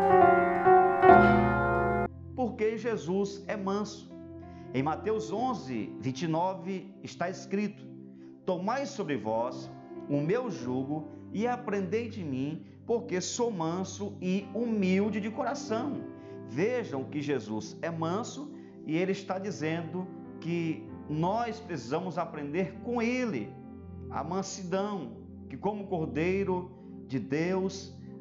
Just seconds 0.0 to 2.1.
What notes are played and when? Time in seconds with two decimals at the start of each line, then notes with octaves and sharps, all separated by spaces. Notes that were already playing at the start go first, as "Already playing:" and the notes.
Already playing: F#2 G4
0.10 F#4
0.21 F4
0.65 F#4
1.02 F#4
1.09 C#2 B2 F4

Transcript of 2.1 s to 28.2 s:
porque Jesus é manso. Em Mateus 11, 29 está escrito: Tomai sobre vós o meu jugo e aprendei de mim, porque sou manso e humilde de coração. Vejam que Jesus é manso e ele está dizendo que nós precisamos aprender com ele a mansidão, que como cordeiro de Deus